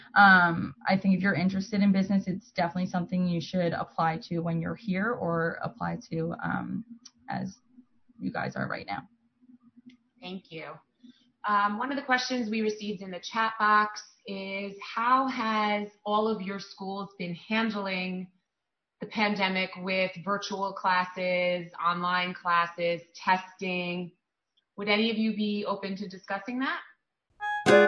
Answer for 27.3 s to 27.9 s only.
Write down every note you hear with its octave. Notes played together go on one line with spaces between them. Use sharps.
G#5
G#3 B3 F4 G#4 D5 F#5